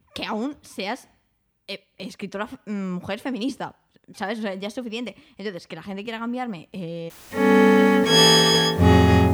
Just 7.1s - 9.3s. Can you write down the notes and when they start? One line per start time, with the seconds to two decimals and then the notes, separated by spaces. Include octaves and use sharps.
7.33 G3 B3 C#4 A4
8.06 E3 A#3 C#4 G4 A4 G#6
8.78 F2 A2 F#3 G#4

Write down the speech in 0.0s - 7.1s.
que aún seas eh, escritora mm, mujer feminista. ¿Sabes? O sea, ya es suficiente. Entonces, que la gente quiera cambiarme eh,